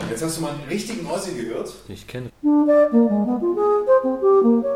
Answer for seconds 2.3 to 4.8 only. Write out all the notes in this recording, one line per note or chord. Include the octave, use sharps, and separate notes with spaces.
D4
D5
A#3
G#3
B3
F4
G#4
C5
C4
G4
A#3
C#5